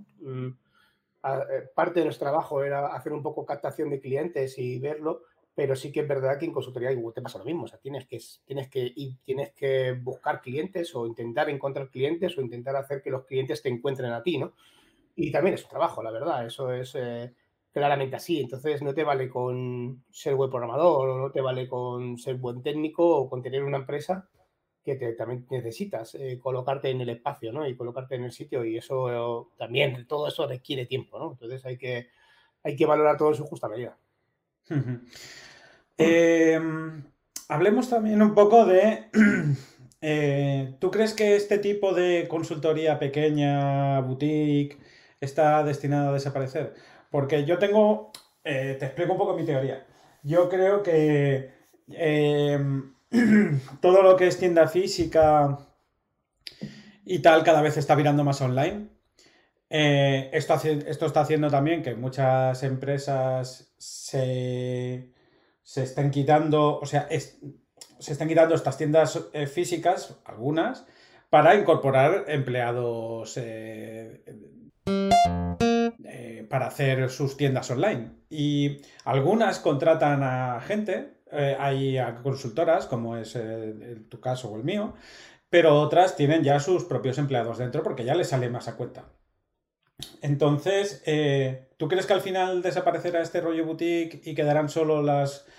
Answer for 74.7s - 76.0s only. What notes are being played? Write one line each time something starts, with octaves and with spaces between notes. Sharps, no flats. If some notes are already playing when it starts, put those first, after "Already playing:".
G3
F5
F2
A#3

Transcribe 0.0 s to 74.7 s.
Mm, eh, parte de nuestro trabajo era hacer un poco captación de clientes y verlo, pero sí que es verdad que en consultoría te pasa lo mismo. O sea, tienes que, tienes que, tienes que buscar clientes o intentar encontrar clientes o intentar hacer que los clientes te encuentren a ti, ¿no? Y también es un trabajo, la verdad. Eso es eh, claramente así. Entonces, no te vale con ser buen programador o no te vale con ser buen técnico o con tener una empresa que también necesitas eh, colocarte en el espacio, ¿no? Y colocarte en el sitio y eso también, todo eso requiere tiempo, ¿no? Entonces hay que, hay que valorar todo en su justa medida. Em, hablemos también un poco de... Eh, ¿Tú crees que este tipo de consultoría pequeña, boutique, está destinado a desaparecer? Porque yo tengo... Eh, te explico un poco mi teoría. Yo creo que em, todo lo que es tienda física y tal cada vez está virando más online. Eh, esto, está haciendo también que muchas empresas se, se estén quitando, o sea, se estén quitando estas tiendas eh, físicas, algunas, para incorporar empleados eh,